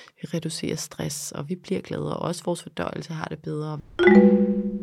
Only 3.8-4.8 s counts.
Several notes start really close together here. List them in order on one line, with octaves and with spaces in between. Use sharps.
F4 F#4 G#3 G3 B4